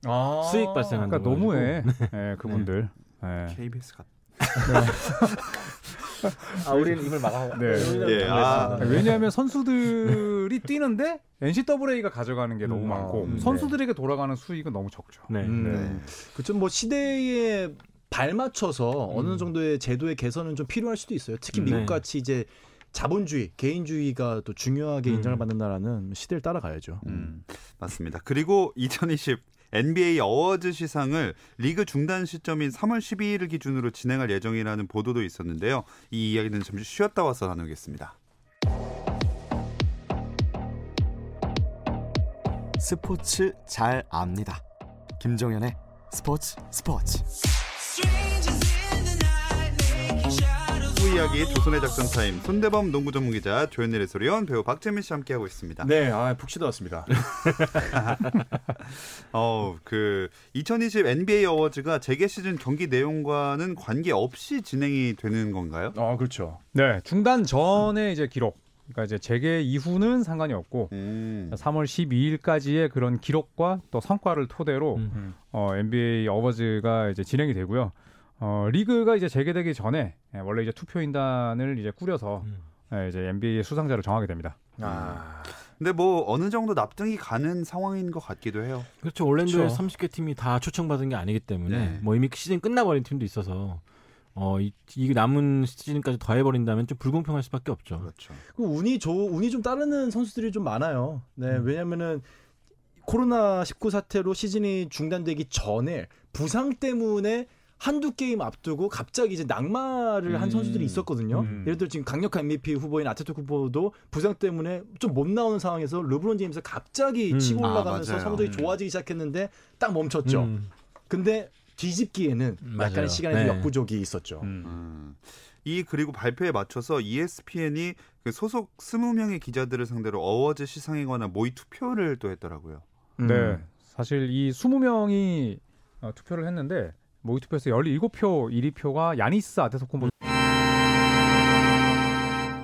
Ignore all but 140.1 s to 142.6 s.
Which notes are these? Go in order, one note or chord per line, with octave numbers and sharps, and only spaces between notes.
D2 C3 A#4 G5 C6 E6